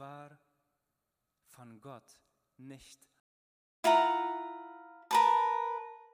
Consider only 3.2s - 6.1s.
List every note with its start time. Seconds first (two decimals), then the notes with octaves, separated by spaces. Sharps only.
3.84 E4 F4 F#5 A#5
5.11 A#4 B4 A5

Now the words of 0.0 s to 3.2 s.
war, von Gott nicht